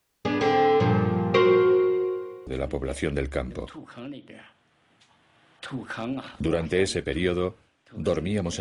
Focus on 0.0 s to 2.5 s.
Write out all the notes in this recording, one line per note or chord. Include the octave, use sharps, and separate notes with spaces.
B3 D4 G#4
D3 C4
G2 A#2 F3
F#4 A#4 C5